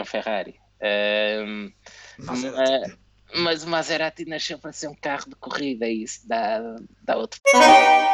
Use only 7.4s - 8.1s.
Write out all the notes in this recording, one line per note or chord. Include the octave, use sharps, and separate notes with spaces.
C#5
B3
D#4
G4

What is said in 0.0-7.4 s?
Ferrari. Um, Maserati. mas o Maserati nasceu para ser um carro de corrida e isso dá, dá outro